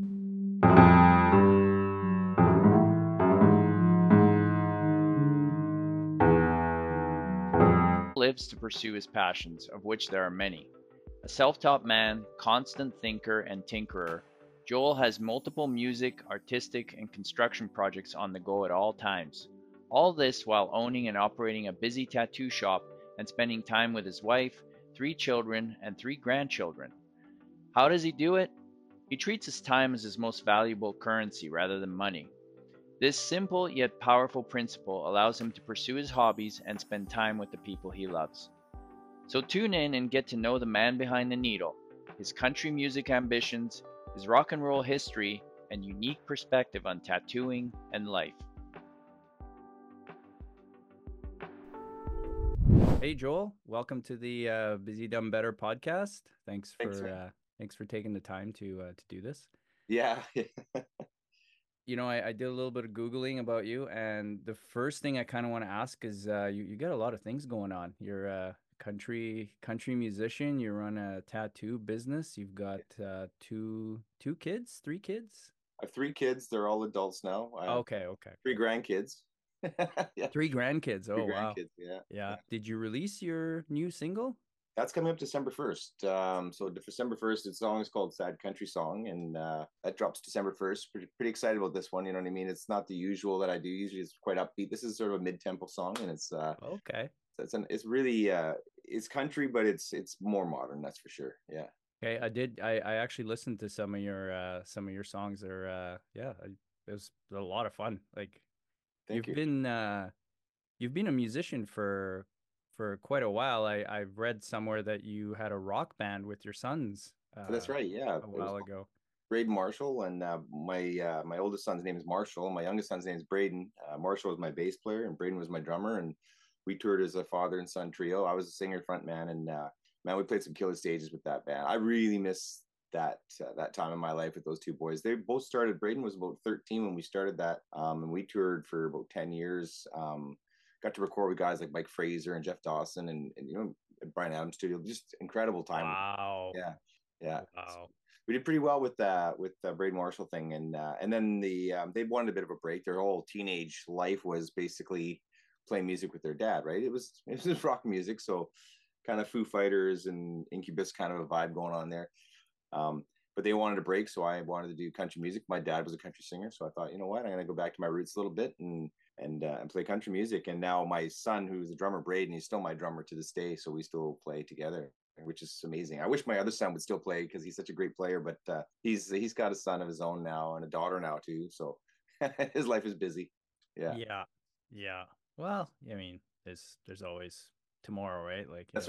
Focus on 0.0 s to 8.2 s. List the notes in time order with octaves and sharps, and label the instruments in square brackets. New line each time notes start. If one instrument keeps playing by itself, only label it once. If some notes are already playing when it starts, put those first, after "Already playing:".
Already playing: [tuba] G3
[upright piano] F2 [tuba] G3
[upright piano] F#2
F2
G2
[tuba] F#3
[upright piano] F2 [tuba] E3
[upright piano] F#2
G2
G#2
A2
F#2
G2
[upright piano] G#2 [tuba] E3
[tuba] F3
[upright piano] G#2 [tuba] E3
[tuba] D#3
D3
D#3
[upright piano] E2
[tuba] D#3
F#3
[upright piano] E2
[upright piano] F2 [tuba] G3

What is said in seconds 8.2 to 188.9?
lives to pursue his passions, of which there are many. A self taught man, constant thinker, and tinkerer, Joel has multiple music, artistic, and construction projects on the go at all times. All this while owning and operating a busy tattoo shop and spending time with his wife, three children, and three grandchildren. How does he do it? He treats his time as his most valuable currency rather than money. This simple yet powerful principle allows him to pursue his hobbies and spend time with the people he loves. So tune in and get to know the man behind the needle, his country music ambitions, his rock and roll history, and unique perspective on tattooing and life. Hey Joel, welcome to the uh, Busy Done Better podcast. Thanks for thanks, uh, thanks for taking the time to uh, to do this. Yeah. you know, I, I did a little bit of googling about you, and the first thing I kind of want to ask is, uh, you you got a lot of things going on. You're a country country musician. You run a tattoo business. You've got uh, two two kids, three kids. I have three kids. They're all adults now. okay, okay. Three grandkids. yeah. Three grandkids. Oh Three wow. Grandkids, yeah. yeah. Did you release your new single? That's coming up December 1st. Um, so December 1st, the song is called Sad Country Song, and uh, that drops December 1st. Pretty, pretty excited about this one. You know what I mean? It's not the usual that I do. Usually it's quite upbeat. This is sort of a mid-tempo song, and it's uh, okay. So it's an, it's really uh, it's country, but it's it's more modern. That's for sure. Yeah. Okay, I did. I, I actually listened to some of your uh, some of your songs. Are uh, yeah, it was a lot of fun. Like Thank you've you. been uh, you've been a musician for for quite a while. I I've read somewhere that you had a rock band with your sons. Uh, That's right. Yeah, a while ago. Braden Marshall and uh, my uh, my oldest son's name is Marshall. My youngest son's name is Braden. Uh, Marshall was my bass player, and Braden was my drummer. And we toured as a father and son trio. I was a singer front man, and uh, man, we played some killer stages with that band. I really miss that uh, that time in my life with those two boys. They both started. Braden was about 13 when we started that, um, and we toured for about 10 years. Um, got to record with guys like Mike Fraser and Jeff Dawson and, and you know Bryan Adams studio. Just incredible time. Wow. Yeah. Yeah. Wow. So we did pretty well with uh with the Braden Marshall thing, and uh, and then the um, they wanted a bit of a break. Their whole teenage life was basically playing music with their dad. Right. It was it was rock music, so kind of Foo Fighters and Incubus kind of a vibe going on there. Um, but they wanted a break, so I wanted to do country music. My dad was a country singer, so I thought, you know what, I'm gonna go back to my roots a little bit and and uh, and play country music. And now my son, who's a drummer, Braden, he's still my drummer to this day, so we still play together. which is amazing. I wish my other son would still play because he's such a great player, but uh, he's he's got a son of his own now and a daughter now too. So his life is busy. Yeah. Yeah. Yeah. Well, I mean, there's there's always tomorrow, right? Like that's